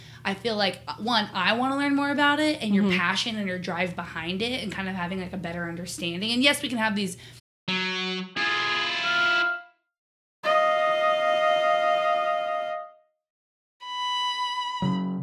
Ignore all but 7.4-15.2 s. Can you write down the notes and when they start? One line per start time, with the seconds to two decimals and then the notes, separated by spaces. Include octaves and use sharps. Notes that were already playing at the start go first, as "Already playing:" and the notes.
7.68 F#3
8.37 E4 F4 G#4
9.05 F5
10.44 D#5 F5
13.86 B5
14.82 C#3 F#3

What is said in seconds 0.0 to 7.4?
I feel like one, I want to learn more about it and your passion and your drive behind it, and kind of having like a better understanding. And yes, we can have these